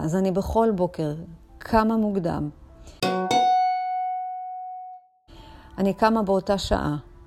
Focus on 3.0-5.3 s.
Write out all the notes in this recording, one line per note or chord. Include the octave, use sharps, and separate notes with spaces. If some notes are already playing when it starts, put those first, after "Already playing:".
F#3
F#5